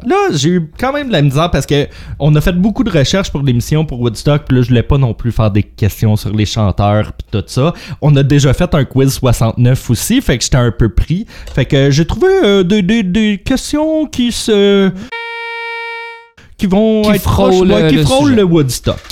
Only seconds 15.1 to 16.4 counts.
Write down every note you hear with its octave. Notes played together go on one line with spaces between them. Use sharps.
A#4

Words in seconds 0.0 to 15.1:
Là, j'ai eu quand même de la misère parce que on a fait beaucoup de recherches pour l'émission pour Woodstock, puis là, je voulais pas non plus faire des questions sur les chanteurs puis tout ça. On a déjà fait un quiz 69 aussi, fait que j'étais un peu pris. Fait que j'ai trouvé euh, des, des- des questions qui se